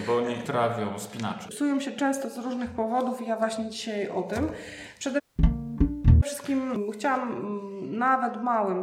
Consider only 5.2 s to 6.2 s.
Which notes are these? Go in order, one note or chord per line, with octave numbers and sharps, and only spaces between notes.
D3 A#3
D4
D#2 A#2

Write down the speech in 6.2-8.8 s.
wszystkim chciałam mm, nawet małym,